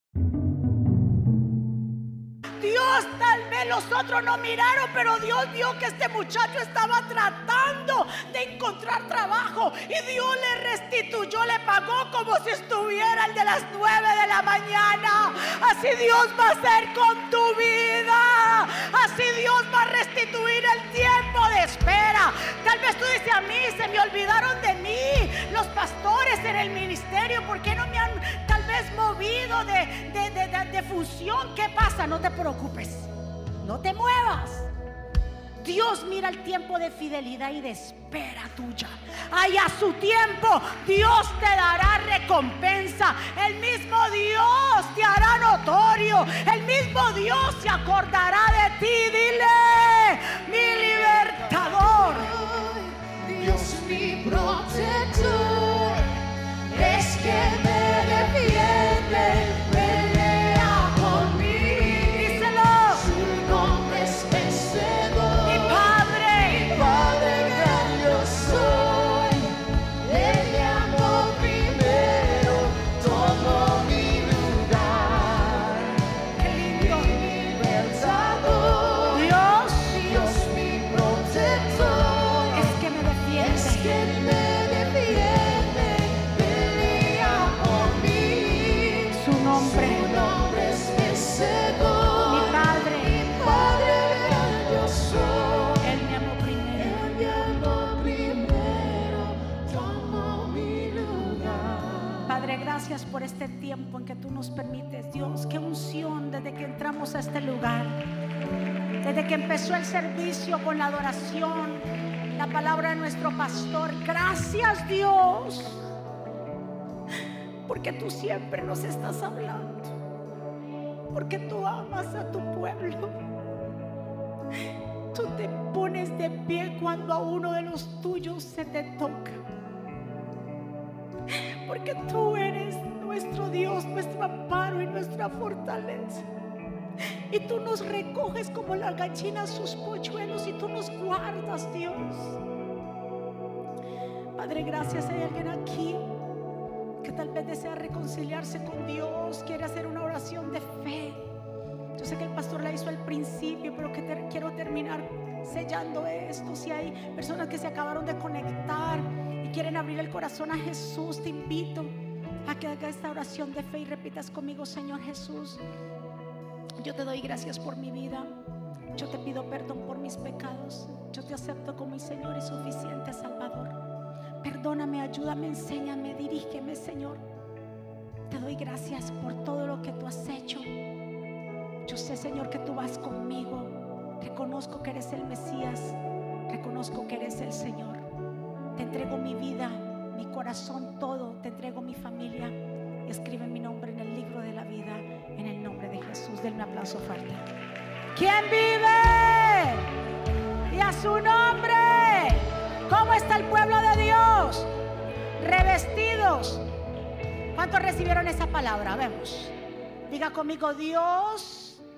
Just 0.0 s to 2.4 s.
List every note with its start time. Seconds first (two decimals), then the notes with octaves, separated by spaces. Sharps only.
0.15 F2 A#3 B3
0.33 F#1 D4
0.64 A2 B3
0.86 F1 A2 F#3
1.25 B2 A3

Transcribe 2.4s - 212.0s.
Dios tal vez los otros no miraron, pero Dios vio que este muchacho estaba tratando de encontrar trabajo. Y Dios le restituyó, le pagó como si estuviera el de las nueve de la mañana. Así Dios va a hacer con tu vida. Así Dios va a restituir el tiempo de espera. Tal vez tú dices a mí, se me olvidaron de mí. Los pastores en el ministerio, ¿por qué no me han tal vez movido? de, de, de, de función, ¿qué pasa? No te preocupes, no te muevas. Dios mira el tiempo de fidelidad y de espera tuya. Ay, a su tiempo Dios te dará recompensa. El mismo Dios te hará notorio. El mismo Dios se acordará de ti. Dile, mi libertador. Dios mi protector, es que me defiende, Que empezó el servicio con la adoración, la palabra de nuestro pastor. Gracias, Dios. Porque tú siempre nos estás hablando. Porque tú amas a tu pueblo. Tú te pones de pie cuando a uno de los tuyos se te toca. Porque tú eres nuestro Dios, nuestro amparo y nuestra fortaleza. Y tú nos recoges como la gallina sus polluelos y tú nos guardas, Dios. Padre, gracias. Hay alguien aquí tal vez desea reconciliarse con Dios, quiere hacer una oración de fe. Yo sé que el pastor la hizo al principio, pero que quiero terminar sellando esto. Si hay personas que se acabaron de conectar y quieren abrir el corazón a Jesús, te invito a que haga esta oración de fe y repitas conmigo, Señor Jesús. Yo te doy gracias por mi vida. Yo te pido perdón por mis pecados. Yo te acepto como mi Señor y suficiente Salvador. Perdóname, ayúdame, enséñame, dirígeme, Señor. Te doy gracias por todo lo que tú has hecho. Yo sé, Señor, que tú vas conmigo. Reconozco que eres el Mesías. Reconozco que eres el Señor. Te entrego mi vida, mi corazón, todo. Te entrego mi familia. Escribe mi nombre en el libro de la vida. En el nombre de Jesús. Denme un aplauso fuerte. ¿Quién vive? Y a su nombre. ¿Cómo está el pueblo de Dios? Revestidos. ¿Cuántos recibieron esa palabra? Vemos. Diga conmigo, Dios